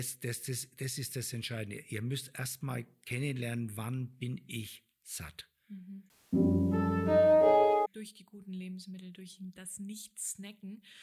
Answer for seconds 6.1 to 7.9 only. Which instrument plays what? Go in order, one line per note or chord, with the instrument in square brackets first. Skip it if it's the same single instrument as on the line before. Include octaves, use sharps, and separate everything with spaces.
[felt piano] F#2 F3 G3
[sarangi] A4
D#4
[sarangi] G#4 [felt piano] A4 C#5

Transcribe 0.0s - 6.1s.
das, das, das, das ist das Entscheidende. Ihr müsst erstmal kennenlernen, wann bin ich satt. Mhm.